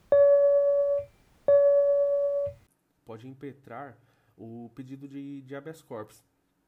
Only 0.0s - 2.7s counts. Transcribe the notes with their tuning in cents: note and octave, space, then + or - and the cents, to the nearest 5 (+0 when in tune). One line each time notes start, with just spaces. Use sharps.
C#5 +40
C#5 +40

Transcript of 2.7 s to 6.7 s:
pode impetrar o pedido de, de habeas corpus,